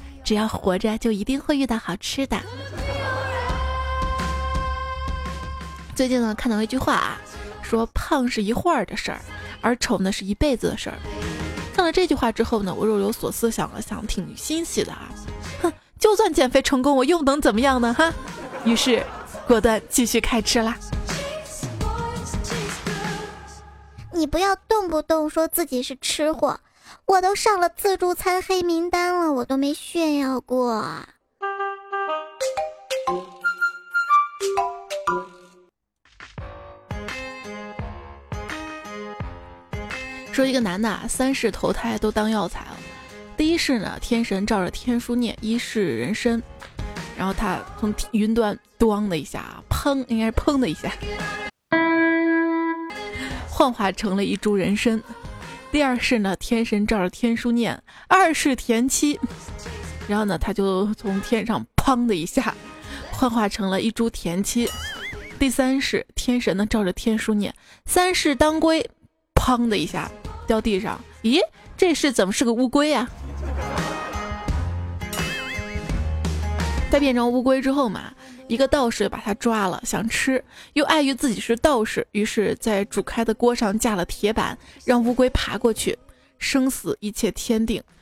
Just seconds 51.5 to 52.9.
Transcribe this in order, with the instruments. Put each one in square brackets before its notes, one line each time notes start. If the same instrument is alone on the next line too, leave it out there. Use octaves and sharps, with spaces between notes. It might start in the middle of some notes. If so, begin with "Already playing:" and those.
[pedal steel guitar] E4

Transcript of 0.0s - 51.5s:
只要活着就一定会遇到好吃的。最近呢，看到一句话啊，说胖是一会儿的事儿，而丑呢是一辈子的事儿。看了这句话之后呢，我若有所思，想了想，挺欣喜的啊。哼，就算减肥成功，我又能怎么样呢？哈，于是。果断继续开吃啦！你不要动不动说自己是吃货，我都上了自助餐黑名单了，我都没炫耀过。说一个男的啊，三世投胎都当药材了。第一世呢，天神照着天书念一世人参。然后他从云端“咣”的一下，砰，应该是“砰”的一下，